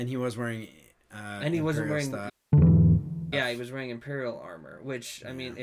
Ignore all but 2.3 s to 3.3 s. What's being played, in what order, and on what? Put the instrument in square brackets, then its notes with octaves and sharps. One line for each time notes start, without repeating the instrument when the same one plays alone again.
[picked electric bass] D3
E2
E3
G#2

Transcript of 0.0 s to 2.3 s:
And he was wearing. Uh, and he wasn't wearing stuff.